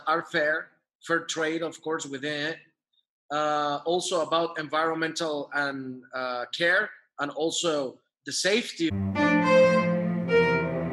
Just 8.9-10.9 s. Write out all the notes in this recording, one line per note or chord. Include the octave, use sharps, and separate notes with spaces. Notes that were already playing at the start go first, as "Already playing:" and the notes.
Already playing: G2
A2 F3 D4
C5
E2 C3 F3 A#4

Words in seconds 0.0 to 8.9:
are fair, fair trade, of course, within it. Uh, also about environmental and uh, care, and also the safety